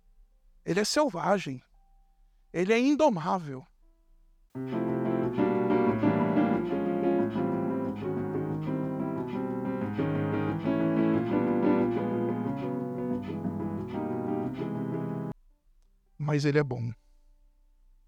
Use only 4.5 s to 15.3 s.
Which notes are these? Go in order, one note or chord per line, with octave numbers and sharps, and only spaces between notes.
C3
F3 A3 C4 E4
C3
F3 A3 C4 E4
B2
G3 A#3 D4 F#4
B2
G3 A#3 D4 F#4
A2
E3 G3 A#3 D4
A2
E3 G3 A#3 D4
F3
G#3 C#4 F4
F3
G#3 C#4 F4
A2
E3 G3 C4 F4
A2
E3 G3 C4 F4
G#2
D#3 G#3 C#4 F#4
G#2
D#3 G#3 C#4 F#4
D#3
G3 C4 E4
D#3
G3 C4 E4
B2
G3 C4
B2
G3 C4
G#2
D#3 G#3 C#4
G#2
D#3 G#3 C#4
E3
A3 C#4 E4
E3
A3 C#4 E4
A#2
G3 B3 D4
A#2
G3 B3 D4
A#2
F3 G#3 B3
A#2
F3 G#3 B3
C#3
F#3 B3
C#3
F#3 B3
G2
E3 G#3
G2
E3 G#3
B2
G3 A#3 D#4 G4
B2
G3 A#3 D#4 G4
C3
E3 G#3
C3
E3 G#3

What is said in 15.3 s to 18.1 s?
mas ele é bom.